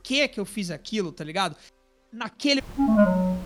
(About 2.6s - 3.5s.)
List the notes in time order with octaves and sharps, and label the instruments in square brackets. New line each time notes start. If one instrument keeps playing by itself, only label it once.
[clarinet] C#4
A3
G#3
F#3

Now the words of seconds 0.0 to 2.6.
que que eu fiz aquilo, tá ligado? Naquele